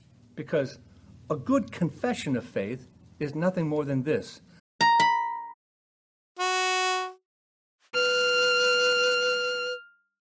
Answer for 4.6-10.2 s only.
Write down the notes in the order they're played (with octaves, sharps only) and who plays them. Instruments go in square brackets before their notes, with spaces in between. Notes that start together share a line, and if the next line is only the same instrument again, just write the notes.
[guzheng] A#5
B5
[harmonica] F#4
[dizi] B4 [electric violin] F6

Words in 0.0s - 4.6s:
because a good confession of faith is nothing more than this